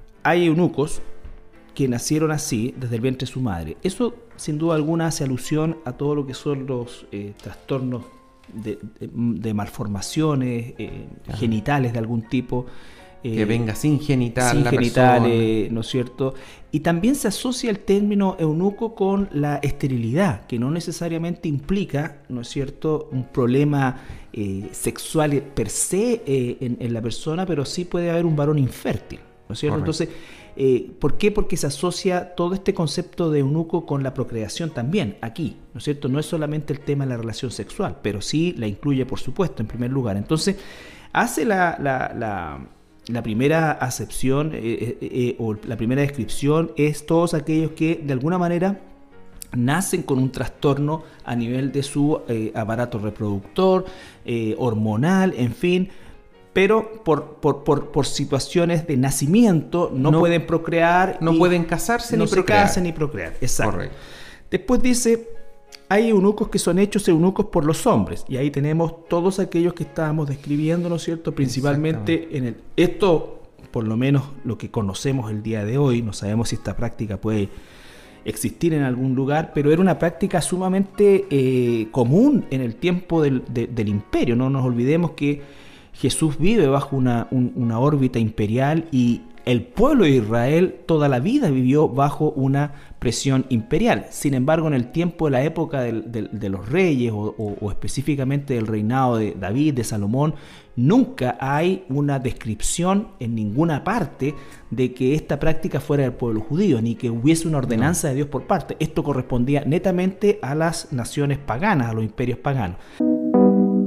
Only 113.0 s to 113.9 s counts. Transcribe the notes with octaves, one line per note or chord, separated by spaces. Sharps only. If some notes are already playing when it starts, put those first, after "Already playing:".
Already playing: B3 D#4
G3 B3